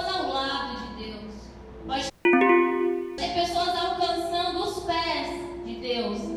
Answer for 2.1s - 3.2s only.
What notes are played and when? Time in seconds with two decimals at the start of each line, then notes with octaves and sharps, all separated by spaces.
2.25 F4
2.33 C4
2.41 G4
2.49 F4